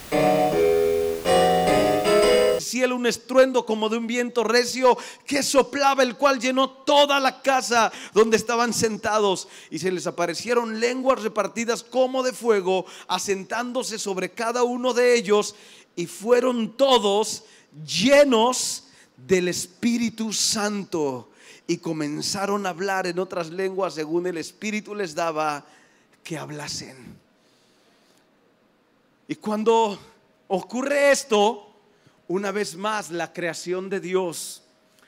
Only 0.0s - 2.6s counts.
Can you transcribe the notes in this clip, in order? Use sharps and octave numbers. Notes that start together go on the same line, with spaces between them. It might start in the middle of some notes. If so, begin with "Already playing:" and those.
D3 D#3 F#3
E2
F2 C4 F#4 G4 A#4
G#2 D3 G4 G#4
G#3 E4 F4 A4 E5
G#3 C4 A4 B4 C5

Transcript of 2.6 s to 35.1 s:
cielo un estruendo como de un viento recio que soplaba, el cual llenó toda la casa donde estaban sentados, y se les aparecieron lenguas repartidas como de fuego, asentándose sobre cada uno de ellos, y fueron todos llenos del Espíritu Santo y comenzaron a hablar en otras lenguas según el Espíritu les daba que hablasen. Y cuando ocurre esto, una vez más la creación de Dios